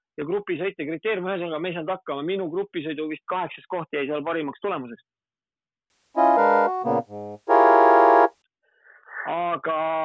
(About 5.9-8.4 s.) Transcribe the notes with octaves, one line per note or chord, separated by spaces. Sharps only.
C#4 E4 F4 D#5
G#3 D4 A#4 B4 F5
F#4
A#2 C#3 A#3 B3
G#2
E4 F4 G4 G#4 A#4 C#5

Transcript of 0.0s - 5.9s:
ja grupisõit ja kriteerium, ühesõnaga me ei saanud hakkama, minu grupisõidu vist kaheksas koht jäi seal parimaks tulemuseks